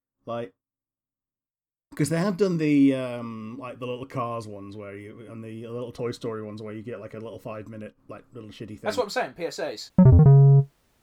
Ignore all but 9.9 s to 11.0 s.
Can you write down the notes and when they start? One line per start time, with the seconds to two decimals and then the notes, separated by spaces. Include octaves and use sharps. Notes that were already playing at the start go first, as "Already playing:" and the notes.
9.98 F#3
10.05 C3
10.12 F2
10.19 D#3
10.26 C#3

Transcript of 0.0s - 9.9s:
like because they have done the um like the little cars ones where you and the little Toy Story ones where you get like a little five minute like little shitty thing. That's what I'm saying. PSAs.